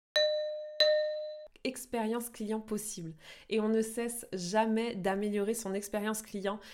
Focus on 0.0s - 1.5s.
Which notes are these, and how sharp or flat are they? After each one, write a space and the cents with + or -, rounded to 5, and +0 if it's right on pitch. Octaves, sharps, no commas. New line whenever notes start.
D#5 -40
D#5 -35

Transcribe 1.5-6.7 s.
expérience client possible. Et on ne cesse jamais d'améliorer son expérience client.